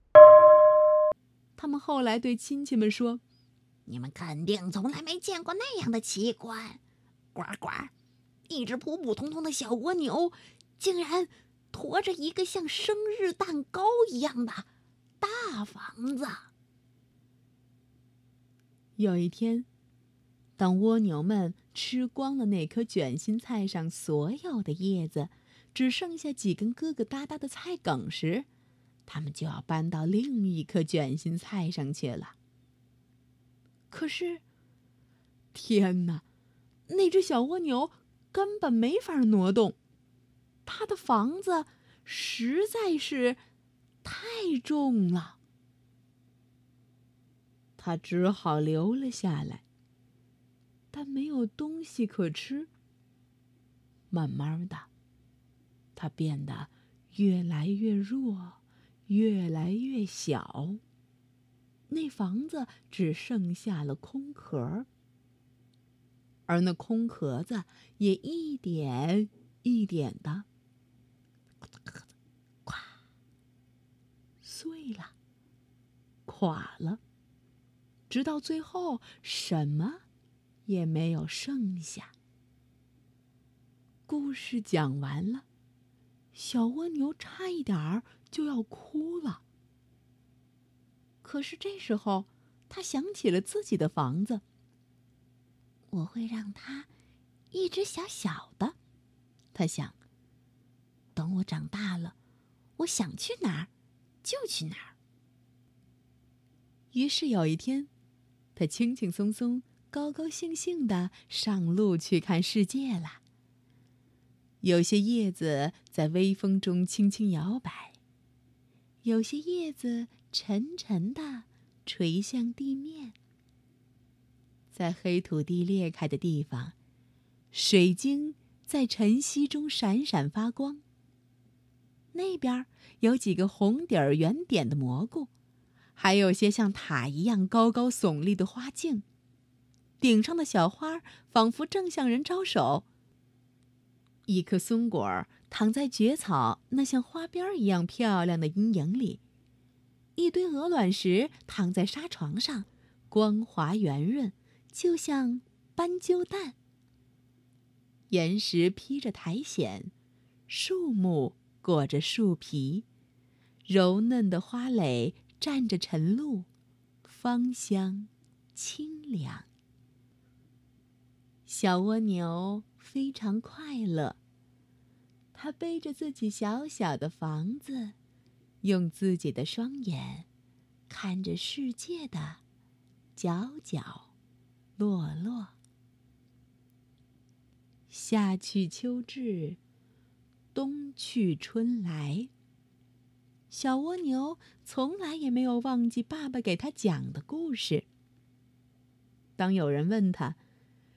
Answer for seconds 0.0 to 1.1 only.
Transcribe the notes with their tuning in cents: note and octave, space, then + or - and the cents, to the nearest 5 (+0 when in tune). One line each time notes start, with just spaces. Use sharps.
D#5 -30 C6 +0